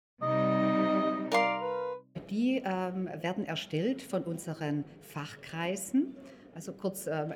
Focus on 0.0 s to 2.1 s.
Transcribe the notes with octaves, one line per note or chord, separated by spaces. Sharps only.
C3 G3 D#4 D#5
A#4 D5 F5 C6
B4